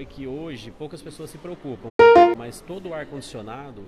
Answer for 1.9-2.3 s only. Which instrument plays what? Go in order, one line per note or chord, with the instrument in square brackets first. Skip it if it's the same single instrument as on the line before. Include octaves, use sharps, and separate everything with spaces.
[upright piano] A#4
F4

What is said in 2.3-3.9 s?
mas todo o ar condicionado